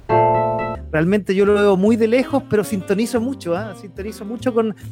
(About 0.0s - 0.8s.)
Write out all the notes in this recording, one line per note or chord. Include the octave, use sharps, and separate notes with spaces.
A#2 A3 C5
E5
E5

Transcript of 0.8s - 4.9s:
realmente yo lo veo muy de lejos, pero sintonizo mucho, ¿ah? sintonizo mucho con